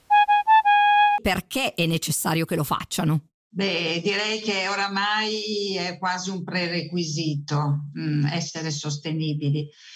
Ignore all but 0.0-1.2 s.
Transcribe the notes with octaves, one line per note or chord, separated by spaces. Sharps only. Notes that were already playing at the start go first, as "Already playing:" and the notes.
G#5
G#5
A5
G#5